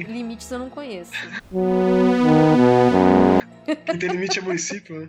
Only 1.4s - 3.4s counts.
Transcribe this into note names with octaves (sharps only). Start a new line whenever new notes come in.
F#3 B3
D#3
B2
F#2 G#3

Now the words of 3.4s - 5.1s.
Quem tem limite é município, né?